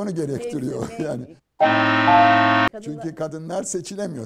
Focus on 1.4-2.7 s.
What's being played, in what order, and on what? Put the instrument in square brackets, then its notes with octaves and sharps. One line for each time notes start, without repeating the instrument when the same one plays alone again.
[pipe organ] A2 A3 C4 D#4 [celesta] D#5 G5
[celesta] F5 A5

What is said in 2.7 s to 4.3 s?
kadınlar, çünkü kadınlar seçilemiyor.